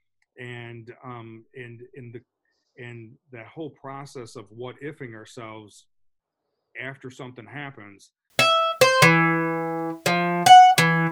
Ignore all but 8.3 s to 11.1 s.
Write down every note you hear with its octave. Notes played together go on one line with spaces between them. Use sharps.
E5
C5
E3
F3
F#5
E3